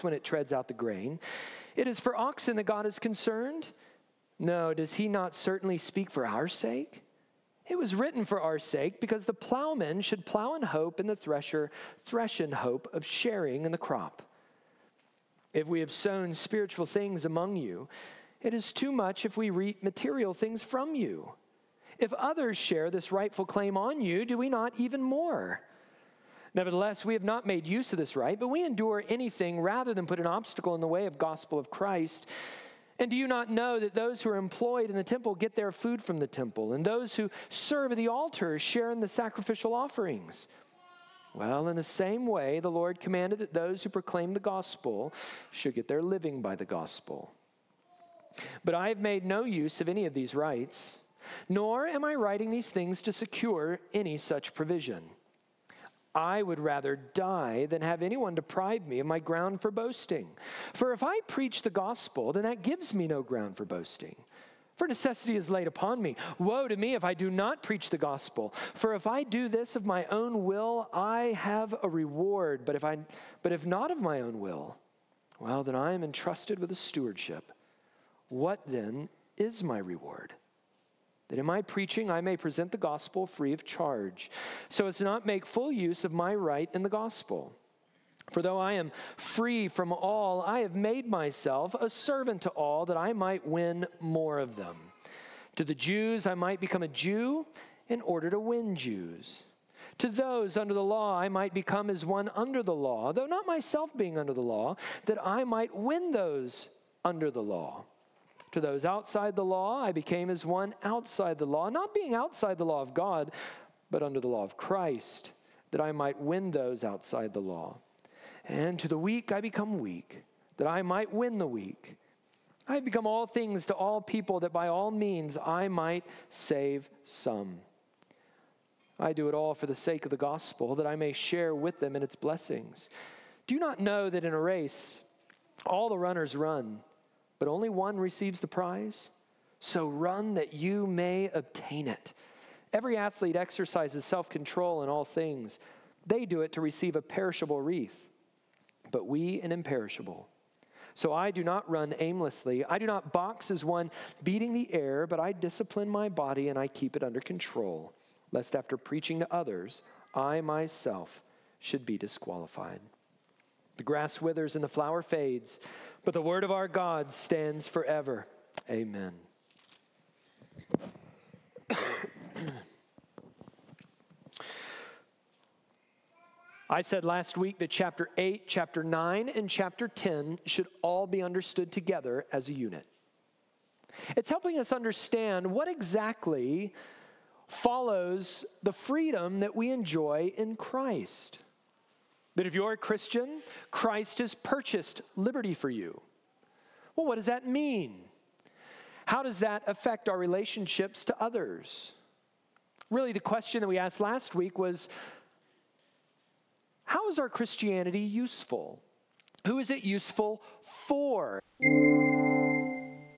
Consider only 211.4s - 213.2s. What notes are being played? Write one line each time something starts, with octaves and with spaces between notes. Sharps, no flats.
D3 C4 C7